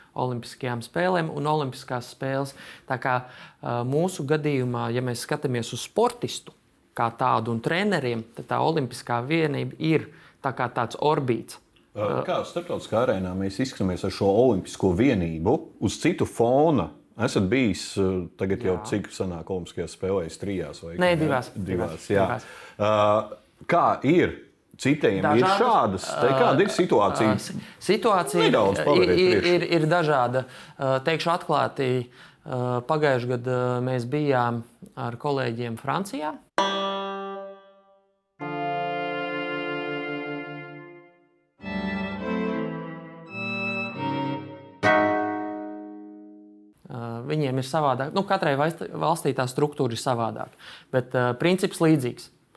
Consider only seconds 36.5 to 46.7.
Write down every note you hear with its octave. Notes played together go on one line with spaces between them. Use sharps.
G3
D3 F3 F4
D2 G2 F#3 G3 E5 A5
F#3 A3 C4 E4 C5
E3
A#2 G3 E6
G#2 C#3 F#3 D#4 A#4
G#3 D#4 F#4 E5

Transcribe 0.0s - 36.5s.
Olimpiskajām spēlēm un Olimpiskās spēles. Tā kā uh, mūsu gadījumā, ja mēs skatāmies uz sportistu kā tādu un treneriem, tad tā Olimpiskā vienība ir tā tāds orbīts. Kā starptautiskā arēnā mēs izskatāmies ar šo olimpisko vienību uz citu fona? Esat bijis tagad jau jā. cik senāk Olimpiskajās spēlēs, trijās vai Nē, divās. divās, divās divās. Kā ir? Citiem Dažādas, ir šādas. Te, kāda ir situācija? Situācija ir, ir, ir, ir dažāda. Teikšu atklāti, pagājušajā gadā mēs bijām ar kolēģiem Francijā.